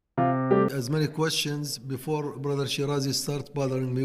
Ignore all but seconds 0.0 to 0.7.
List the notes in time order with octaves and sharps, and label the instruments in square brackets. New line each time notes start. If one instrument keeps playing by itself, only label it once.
[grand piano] C3 F4
G3 A3 G4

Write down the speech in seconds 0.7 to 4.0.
as many questions before Brother Shirazi starts bothering me